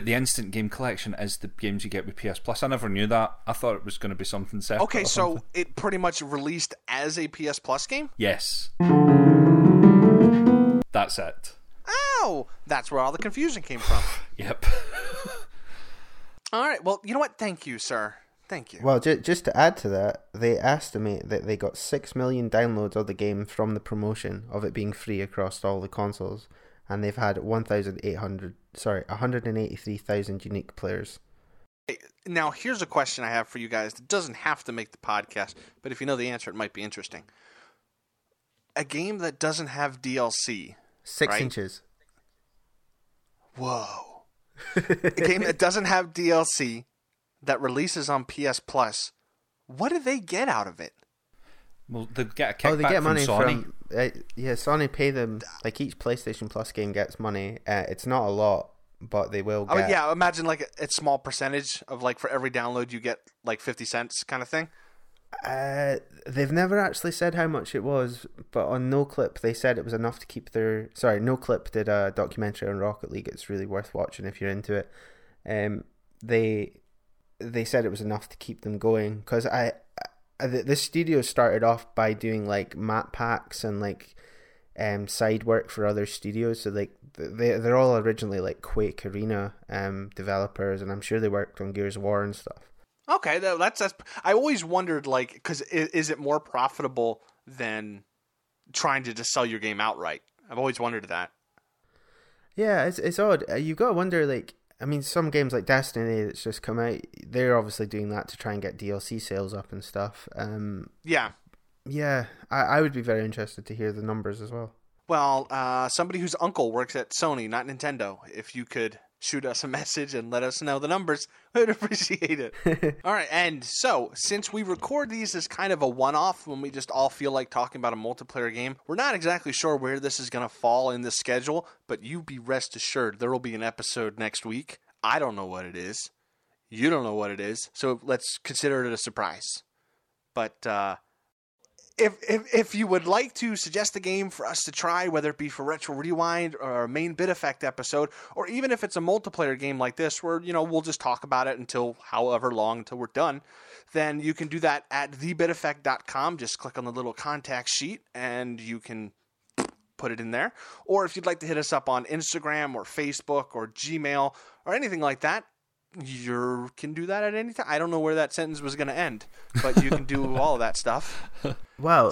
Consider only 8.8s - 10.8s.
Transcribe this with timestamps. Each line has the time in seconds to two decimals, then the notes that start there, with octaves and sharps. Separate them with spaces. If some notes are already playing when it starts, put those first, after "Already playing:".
Already playing: F3
8.89 D3
9.08 C#3
9.26 D#3
9.46 E3
9.65 F#3
9.83 G3
10.02 A3
10.20 A#3
10.46 B3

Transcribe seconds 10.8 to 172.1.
that's it. Oh, that's where all the confusion came from. Yep. all right, well, you know what? Thank you, sir. Thank you. Well, ju- just to add to that, they estimate that they got 6 million downloads of the game from the promotion of it being free across all the consoles, and they've had 1,800, sorry, 183,000 unique players. Now, here's a question I have for you guys that doesn't have to make the podcast, but if you know the answer, it might be interesting. A game that doesn't have DLC. 6 Right. inches. Whoa. a game that doesn't have DLC that releases on PS Plus. What do they get out of it? Well, they get a kickback Oh, they get from money Sony. from. Uh, yeah, Sony pay them, like each PlayStation Plus game gets money. Uh, it's not a lot, but they will Oh yeah, imagine like a, a small percentage of like for every download you get like 50 cents kind of thing. Uh, they've never actually said how much it was, but on Noclip they said it was enough to keep their. Sorry, Noclip did a documentary on Rocket League. It's really worth watching if you're into it. Um, they they said it was enough to keep them going because I, I the, the studio started off by doing like map packs and like um side work for other studios. So like they they're all originally like Quake Arena um developers, and I'm sure they worked on Gears of War and stuff. Okay, that's that's. I always wondered like because is, is it more profitable than trying to just sell your game outright? I've always wondered that. Yeah, it's it's odd. Uh, You gotta wonder, like, I mean, some games like Destiny that's just come out, they're obviously doing that to try and get DLC sales up and stuff. Um, Yeah. yeah, I, I would be very interested to hear the numbers as well. Well, uh, somebody whose uncle works at Sony, not Nintendo. If you could shoot us a message and let us know the numbers, we'd appreciate it. all right, and so since we record these as kind of a one-off when we just all feel like talking about a multiplayer game, we're not exactly sure where this is going to fall in the schedule. But you be rest assured there will be an episode next week. I don't know what it is. You don't know what it is, so let's consider it a surprise. But uh, if, if if you would like to suggest a game for us to try, whether it be for Retro Rewind or a main bit effect episode, or even if it's a multiplayer game like this, where you know we'll just talk about it until however long until we're done, then you can do that at thebiteffect.com. Just click on the little contact sheet and you can put it in there. Or if you'd like to hit us up on Instagram or Facebook or Gmail or anything like that, you can do that at any time. I don't know where that sentence was going to end, but you can do all of that stuff. Well,